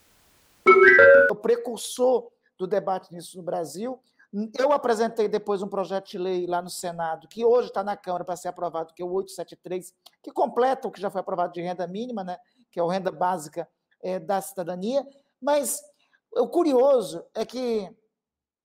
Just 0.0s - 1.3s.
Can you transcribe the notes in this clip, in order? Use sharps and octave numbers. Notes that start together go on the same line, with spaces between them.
F#4 G4 E6 C#7
G6 G#6 A#6 B6
A#4 C#5 F6 G6
F#6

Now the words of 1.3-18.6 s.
o precursor do debate nisso no Brasil. Eu apresentei depois um projeto de lei lá no Senado, que hoje está na Câmara para ser aprovado, que é o 873, que completa o que já foi aprovado de renda mínima, né? que é a renda básica é, da cidadania. Mas o curioso é que